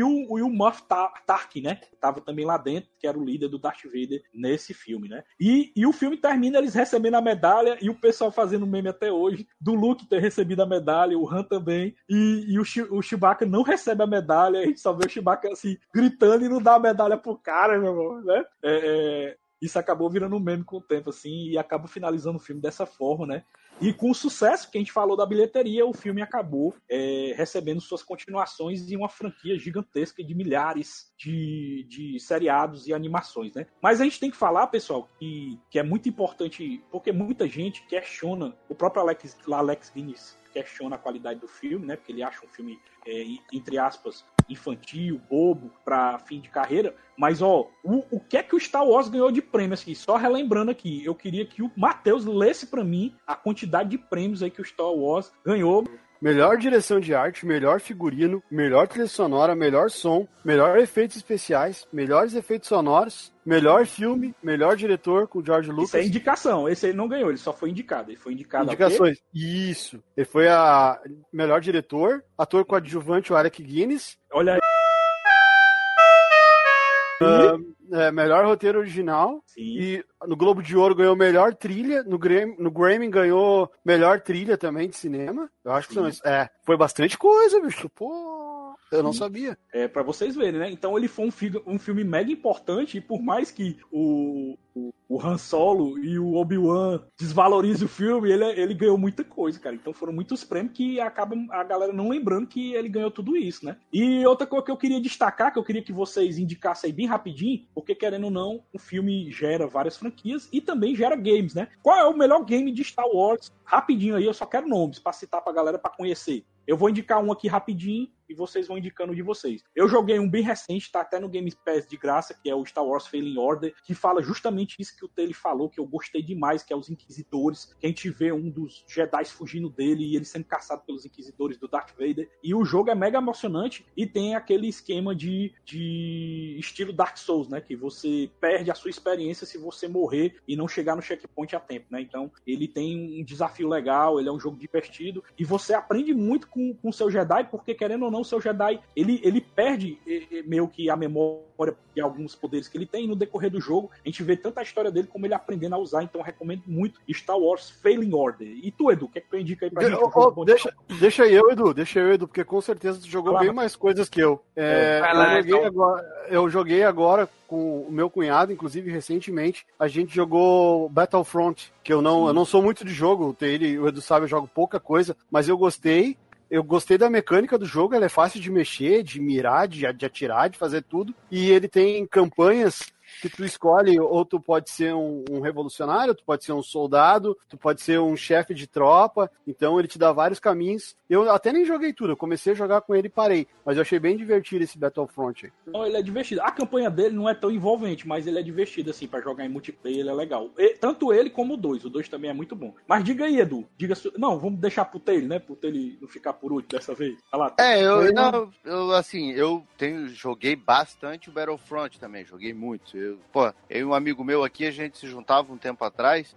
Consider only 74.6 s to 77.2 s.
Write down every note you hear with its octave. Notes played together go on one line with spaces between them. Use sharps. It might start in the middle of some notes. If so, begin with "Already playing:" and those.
E5
G#5
G5
E5
D#5
C#5